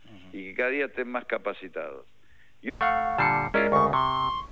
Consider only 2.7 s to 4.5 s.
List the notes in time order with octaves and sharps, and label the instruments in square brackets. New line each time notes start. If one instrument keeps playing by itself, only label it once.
[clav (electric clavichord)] A3 [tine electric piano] F5 F#5 C#6
[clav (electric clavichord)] A#2 D3 G3 [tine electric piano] A5 C7 C#7
[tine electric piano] G#3 A#4 D5 [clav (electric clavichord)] C#4 E4 F4
[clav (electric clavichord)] D2 C#3 [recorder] C#6
[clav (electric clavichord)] C3 [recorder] C6 [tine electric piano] C#6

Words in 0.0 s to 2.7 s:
y que cada día estén más capacitados. Y